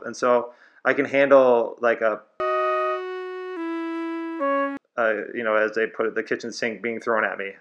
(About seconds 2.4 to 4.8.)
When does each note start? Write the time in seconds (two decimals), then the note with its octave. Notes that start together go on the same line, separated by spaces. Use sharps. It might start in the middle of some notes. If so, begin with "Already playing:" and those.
Already playing: F#4 D#5
3.57 E4
4.40 C#4 C#5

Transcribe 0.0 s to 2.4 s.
and so I can handle like a